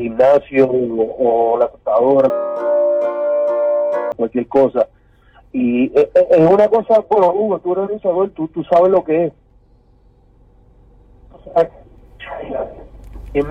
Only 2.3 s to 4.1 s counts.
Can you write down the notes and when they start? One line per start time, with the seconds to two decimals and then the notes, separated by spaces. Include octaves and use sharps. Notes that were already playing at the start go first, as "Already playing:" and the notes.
Already playing: G3 A#3 C#4 F4 C#5 D#5
2.56 A#3 D4 F4
3.01 A#3 D4 F4 C5 D5
3.47 A#3 D4 F4
3.92 A#3 D4 F4 B4 C#5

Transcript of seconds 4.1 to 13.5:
cualquier cosa. Y eh, eh, es, una cosa, bueno, Hugo, tú eres luchador, tú, tú sabes lo que es. 100